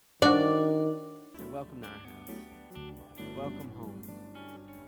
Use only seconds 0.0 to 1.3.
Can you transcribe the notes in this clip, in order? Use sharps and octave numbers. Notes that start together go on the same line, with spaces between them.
D#3 D4 F#4 D5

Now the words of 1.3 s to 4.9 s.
So welcome to our house. Welcome home.